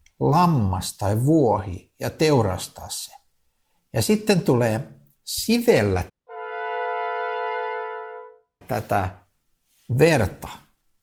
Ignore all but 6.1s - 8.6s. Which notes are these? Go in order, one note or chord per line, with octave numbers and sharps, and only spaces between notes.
A4 B4 F5